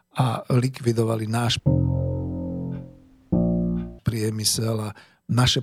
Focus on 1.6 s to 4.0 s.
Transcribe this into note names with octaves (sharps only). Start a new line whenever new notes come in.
F1
A#1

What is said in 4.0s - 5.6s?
priemysel a naše